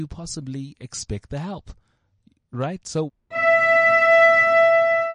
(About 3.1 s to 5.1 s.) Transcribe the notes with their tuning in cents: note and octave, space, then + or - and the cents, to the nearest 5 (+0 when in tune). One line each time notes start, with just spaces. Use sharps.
E5 +10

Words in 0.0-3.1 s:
you possibly expect the help right? So